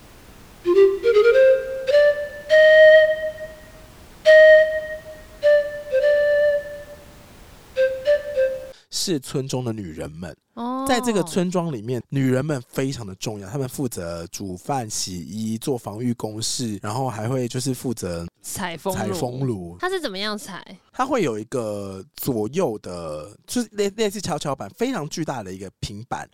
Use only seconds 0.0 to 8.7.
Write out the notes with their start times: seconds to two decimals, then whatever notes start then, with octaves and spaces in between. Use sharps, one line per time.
0.65 F4
0.75 G4
1.04 A#4
1.14 G#4
1.23 A#4
1.33 C5
1.88 C5
1.92 D5
2.50 D#5
4.26 D#5
5.43 D5
5.91 C5
6.01 D5
7.77 C5
8.06 D5
8.35 C5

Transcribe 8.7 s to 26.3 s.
是村中的女人们。哦，在这个村庄里面，女人们非常的重要，她们负责煮饭、洗衣、做防御工事，然后还会就是负责采风采风炉。它是怎么样采？它会有一个左右的，就是类类似跷跷板，非常巨大的一个平板。